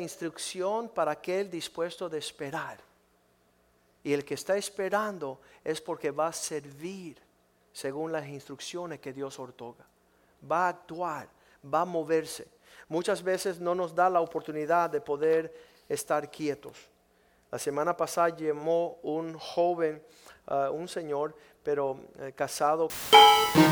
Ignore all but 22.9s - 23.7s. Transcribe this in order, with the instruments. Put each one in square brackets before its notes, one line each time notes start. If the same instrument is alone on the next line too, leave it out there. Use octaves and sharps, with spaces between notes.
[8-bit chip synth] A4 B5 [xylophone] G#5 G7
[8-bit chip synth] D#3 F3 D#4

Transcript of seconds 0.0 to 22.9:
instrucción para aquel dispuesto de esperar. Y el que está esperando es porque va a servir según las instrucciones que Dios otorga. Va a actuar, va a moverse. Muchas veces no nos da la oportunidad de poder estar quietos. La semana pasada llamó un joven, uh, un señor, pero eh, casado